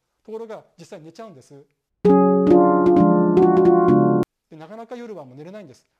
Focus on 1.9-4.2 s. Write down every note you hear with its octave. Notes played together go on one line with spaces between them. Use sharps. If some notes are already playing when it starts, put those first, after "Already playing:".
F#3 C#4 G#4
D4
F4
F4
F3 G#3 D4
F#4
F4
F#4
F4
C#3 G#3 B3 D4 F4